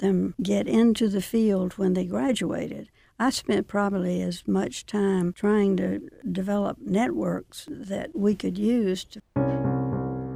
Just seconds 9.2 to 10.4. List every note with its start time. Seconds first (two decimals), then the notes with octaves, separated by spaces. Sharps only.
9.36 C2 C#4
9.64 C2
9.92 C2